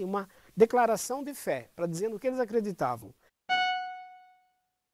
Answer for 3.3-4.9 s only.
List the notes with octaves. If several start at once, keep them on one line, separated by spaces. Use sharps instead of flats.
F#5